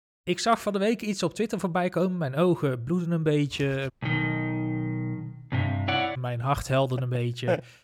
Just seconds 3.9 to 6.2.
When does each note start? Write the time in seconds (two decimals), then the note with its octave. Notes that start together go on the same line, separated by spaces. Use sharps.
4.02 B1 D#3
5.52 C2 G2 C3
5.88 E4 C#5 D5 F#5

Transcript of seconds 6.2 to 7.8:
Mijn hart helde een beetje.